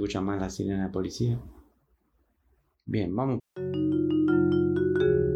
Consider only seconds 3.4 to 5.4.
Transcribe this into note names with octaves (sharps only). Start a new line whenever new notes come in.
F#2 C#3 F#3 F#4
D#4
F4
D#4
F#2 C#3 F#3 F4
F4
F#4
F#4
D#2 C#3 F3 G#4